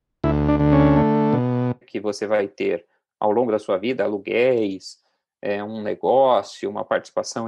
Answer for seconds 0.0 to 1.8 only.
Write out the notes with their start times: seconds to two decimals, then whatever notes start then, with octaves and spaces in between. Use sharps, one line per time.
0.24 D2 E4
0.49 D4
0.60 D3
0.72 C#4
0.96 A3
1.33 B2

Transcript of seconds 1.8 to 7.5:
que você vai ter ao longo da sua vida, aluguéis, é, um negócio, uma participação